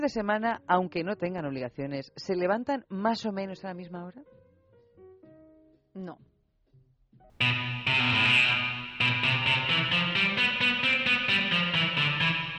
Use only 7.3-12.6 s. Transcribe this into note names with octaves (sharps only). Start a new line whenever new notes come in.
B2
C3
B2
A2
B2
B2
C3
C3
E3
F3
G3
B3
B3
C4
B3
G3
F3
E3
D3
E3